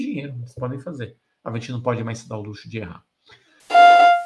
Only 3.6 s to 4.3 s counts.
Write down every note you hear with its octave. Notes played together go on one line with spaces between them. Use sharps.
F5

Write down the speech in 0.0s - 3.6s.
dinheiro, eles podem fazer. A gente não pode mais se dar o luxo de errar.